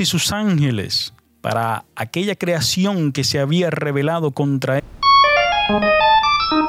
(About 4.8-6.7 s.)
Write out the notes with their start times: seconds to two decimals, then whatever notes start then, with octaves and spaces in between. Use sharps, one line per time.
5.03 C#6
5.24 D5
5.37 F5
5.52 G#5
5.69 G#3
5.82 D#5
6.01 A5
6.23 D6
6.40 E6
6.51 D#4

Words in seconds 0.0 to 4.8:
y sus ángeles, para aquella creación que se había revelado contra